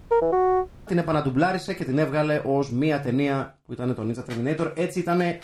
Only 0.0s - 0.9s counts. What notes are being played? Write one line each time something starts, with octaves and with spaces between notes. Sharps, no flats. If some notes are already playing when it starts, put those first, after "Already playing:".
A#4
E3
F#4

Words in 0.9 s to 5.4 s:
την επαναντουμπλάρισε και την έβγαλε ως μία ταινία που ήταν το Ninja Terminator. Έτσι ήταν,